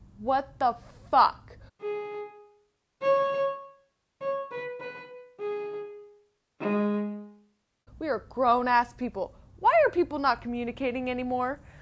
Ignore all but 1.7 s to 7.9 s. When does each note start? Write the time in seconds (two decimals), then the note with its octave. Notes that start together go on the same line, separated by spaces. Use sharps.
1.81 G#4
3.02 C#5
4.21 C#5
4.51 B4
4.80 B4
5.40 G#4
6.60 G#3